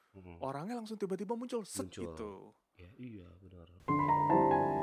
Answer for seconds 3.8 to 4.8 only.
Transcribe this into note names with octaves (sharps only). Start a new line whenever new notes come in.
D3 C6
B5
A#5
G3 C4 E4 A5
G#5